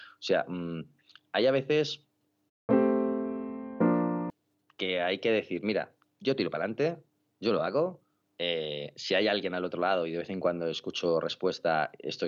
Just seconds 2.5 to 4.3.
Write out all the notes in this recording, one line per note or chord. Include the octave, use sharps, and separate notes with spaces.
A3 C4 G4
F3 A#3 D4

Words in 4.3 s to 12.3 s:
que hay que decir, mira, yo tiro para adelante, yo lo hago. Eh, si hay alguien al otro lado y de vez en cuando escucho respuesta, esto